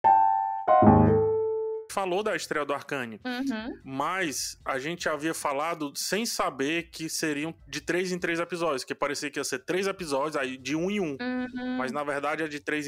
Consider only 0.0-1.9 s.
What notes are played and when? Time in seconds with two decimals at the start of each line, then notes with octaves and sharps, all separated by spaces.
0.04 G5 A5
0.67 D#5 F5 F#5 C6
0.82 D#2 G#2
1.08 A4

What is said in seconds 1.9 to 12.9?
falou da estreia do Arcane. Uhum. Mas a gente havia falado sem saber que seriam de três em três episódios, que parecia que ia ser três episódios, aí de um em um. Uhum. Mas na verdade é de três